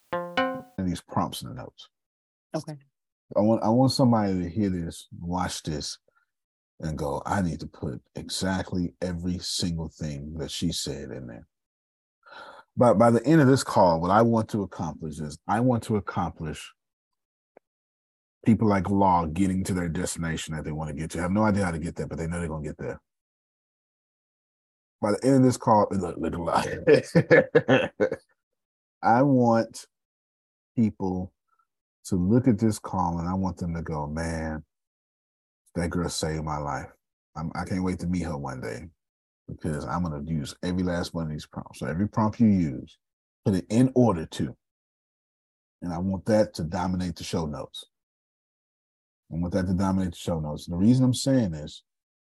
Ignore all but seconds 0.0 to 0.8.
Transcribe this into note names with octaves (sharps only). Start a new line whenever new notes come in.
F3
C4 F#5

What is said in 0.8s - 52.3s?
of these prompts in the notes. okay. I want I want somebody to hear this, watch this, and go, I need to put exactly every single thing that she said in there. But by the end of this call, what I want to accomplish is I want to accomplish people like Law getting to their destination that they want to get to. I have no idea how to get there, but they know they're gonna get there. By the end of this call, look, look, look. I want people to look at this call and I want them to go, man, that girl saved my life. I'm, I can't wait to meet her one day because I'm going to use every last one of these prompts. So every prompt you use, put it in order to. And I want that to dominate the show notes. I want that to dominate the show notes. And the reason I'm saying this